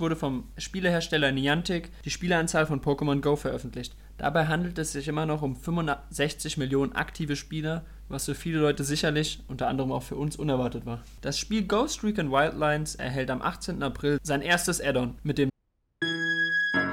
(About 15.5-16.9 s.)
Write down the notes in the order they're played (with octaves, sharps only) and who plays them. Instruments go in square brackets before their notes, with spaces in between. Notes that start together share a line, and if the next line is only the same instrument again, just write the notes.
[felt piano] E3 [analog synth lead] G#6
[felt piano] F#1 F#2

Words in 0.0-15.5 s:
wurde vom Spielehersteller Niantic die Spieleranzahl von Pokémon Go veröffentlicht. Dabei handelt es sich immer noch um 65 Millionen aktive Spieler, was für viele Leute sicherlich, unter anderem auch für uns, unerwartet war. Das Spiel Ghost Recon Wildlines erhält am 18. April sein erstes Add-on mit dem